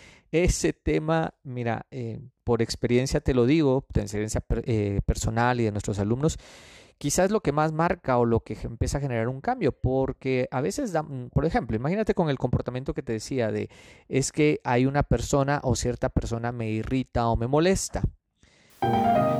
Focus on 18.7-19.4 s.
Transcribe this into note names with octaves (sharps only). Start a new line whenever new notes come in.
A#2 G#3 G5
G5
F5
C3 D#3 A#3 D#5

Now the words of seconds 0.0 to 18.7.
ese tema, mira, eh, por experiencia te lo digo, de experiencia eh, personal y de nuestros alumnos, quizás lo que más marca o lo que empieza a generar un cambio, porque a veces, mm, por ejemplo, imagínate con el comportamiento que te decía de es que hay una persona o cierta persona me irrita o me molesta.